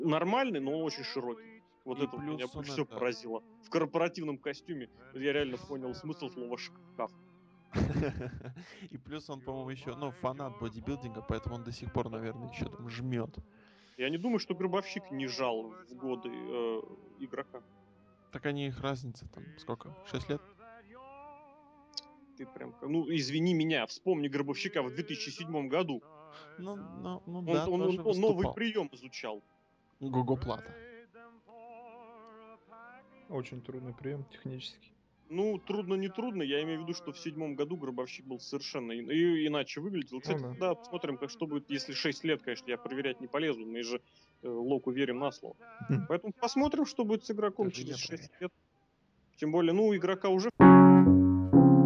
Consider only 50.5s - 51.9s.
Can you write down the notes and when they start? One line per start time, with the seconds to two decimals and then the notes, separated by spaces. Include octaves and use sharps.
50.60 C#3 F#3 C#4
51.06 F#2
51.53 C#3 F3 C4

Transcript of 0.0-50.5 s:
нормальный, но он очень широкий. Вот и это меня все да. поразило. В корпоративном костюме я реально понял смысл слова шкаф. И плюс он, по-моему, еще, ну, фанат бодибилдинга, поэтому он до сих пор, наверное, еще там жмет. Я не думаю, что Гробовщик не жал в годы э, игрока. Так они их разница там сколько? Шесть лет? Ты прям, ну извини меня, вспомни Гробовщика в 2007 году. Ну, ну, ну он, да, он, он, он новый прием изучал. Гого Плата. Очень трудный прием технический. Ну, трудно, не трудно. Я имею в виду, что в седьмом году Гробовщик был совершенно и, и, иначе выглядел. Кстати, ну, да. да, посмотрим, как что будет, если 6 лет, конечно, я проверять не полезу. Мы же э, Локу верим на слово. Хм. Поэтому посмотрим, что будет с игроком Даже через 6 лет. Тем более, ну, у игрока уже,